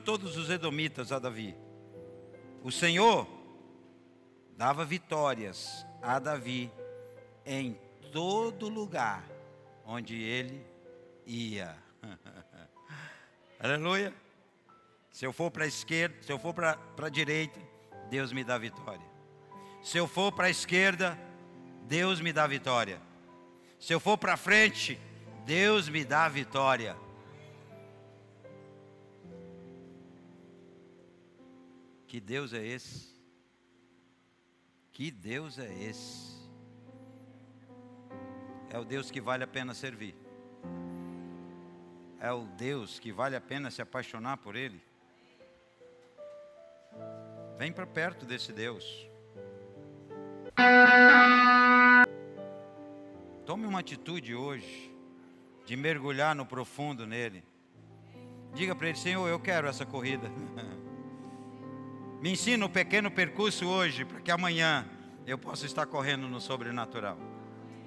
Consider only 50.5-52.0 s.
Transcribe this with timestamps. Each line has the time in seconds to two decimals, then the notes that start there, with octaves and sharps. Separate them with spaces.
50.59 B3
50.86 B3
51.09 C#4
51.14 B3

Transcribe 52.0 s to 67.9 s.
Tome uma atitude hoje de mergulhar no profundo nele. Diga para ele, Senhor, eu quero essa corrida. Me ensina um pequeno percurso hoje, para que amanhã eu possa estar correndo no sobrenatural.